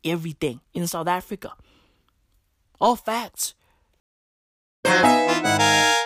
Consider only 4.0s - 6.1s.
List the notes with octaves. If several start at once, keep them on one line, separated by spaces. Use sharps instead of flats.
F3 F#3 D#4 C5
B3 D#4 E5 F5 G#5
E3 F4
G#2 D#3 E4 D#5 F#5
A#4 F5 G#5